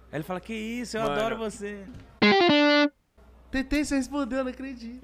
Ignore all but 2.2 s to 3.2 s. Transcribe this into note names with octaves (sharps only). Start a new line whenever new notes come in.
G#3
G4
F4
D4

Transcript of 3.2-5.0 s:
Tentei, você respondeu, não acredito.